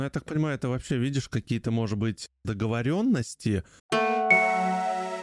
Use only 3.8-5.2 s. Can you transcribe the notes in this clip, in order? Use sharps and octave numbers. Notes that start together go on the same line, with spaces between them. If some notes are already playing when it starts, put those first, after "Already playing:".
A3 A#3 F#5
F#3 E5 A#5 C#7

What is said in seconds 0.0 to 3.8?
я так понимаю, это вообще, видишь, какие-то, может быть, договоренности,